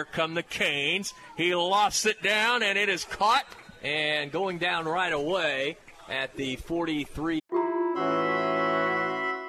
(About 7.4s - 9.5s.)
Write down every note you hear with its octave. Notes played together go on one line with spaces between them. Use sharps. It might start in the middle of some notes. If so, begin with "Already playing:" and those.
E4 F4 G4 A#5
A2 E3 C#4 F#4 E5 B5 C6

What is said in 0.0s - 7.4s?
come the Canes. He lofts it down, and it is caught and going down right away at the 43